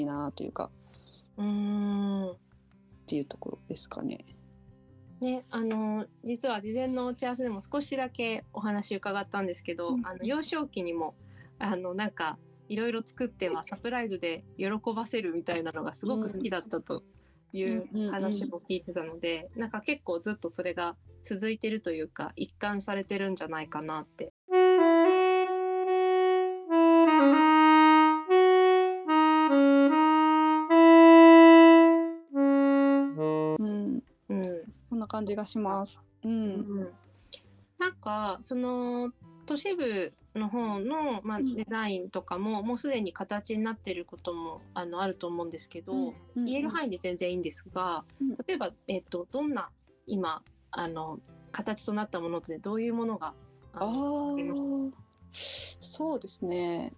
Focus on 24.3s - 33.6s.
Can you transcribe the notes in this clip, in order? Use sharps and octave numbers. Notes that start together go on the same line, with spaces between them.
F#4
E4
F#4
F#4
F#4
E4
D#4
C#4
D#4
F#4
D#4
C#4
D#4
E4
C#4
D#3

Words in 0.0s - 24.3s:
いなというか、うんっていうところですかね。ね、あの実は事前の打ち合わせでも少しだけお話伺ったんですけど、うんあの幼少期にもあのなんかいろいろ作ってはサプライズで喜ばせるみたいなのがすごく好きだったという話も聞いてたので、なんか結構ずっとそれが続いてるというか一貫されてるんじゃないかなって。